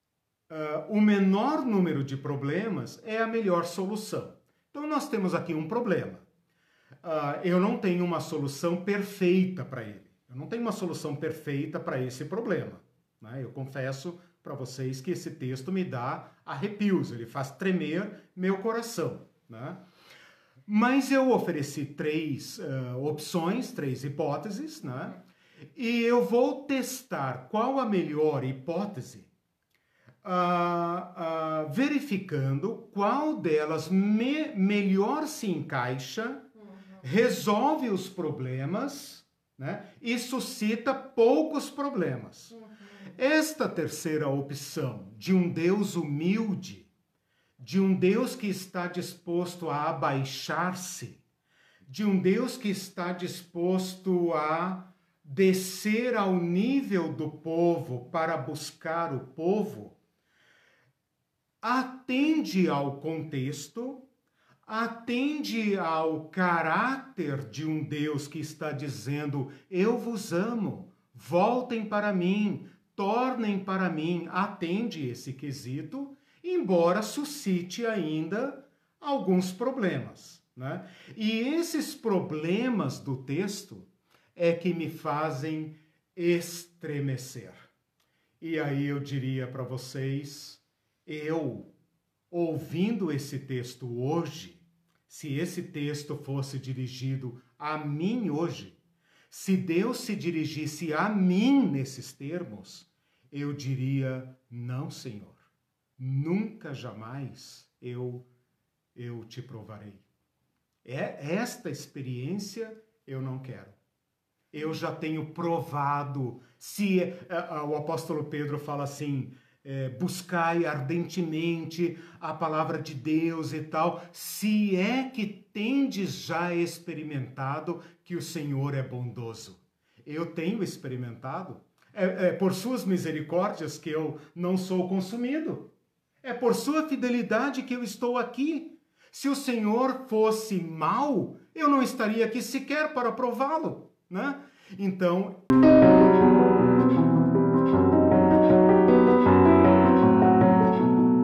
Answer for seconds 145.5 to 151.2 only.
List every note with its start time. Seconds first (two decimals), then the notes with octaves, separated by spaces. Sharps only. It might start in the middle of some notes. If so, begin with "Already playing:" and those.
Already playing: C3 C4
145.63 D#4
145.82 F#3
146.00 G3
146.20 E2
146.39 B3
146.58 B2
146.77 C4
146.97 E3
147.16 E3
147.34 G3
147.53 C4
147.73 F#2
147.92 D#4
148.11 F#3
148.31 D#4
148.50 F#3
148.69 G4
148.88 B3
149.07 B3
149.26 F#2
149.45 E4
149.64 F#3
149.84 C4
150.02 A2
150.22 F#4
150.41 F#3
150.60 A3
150.79 B2
150.98 B2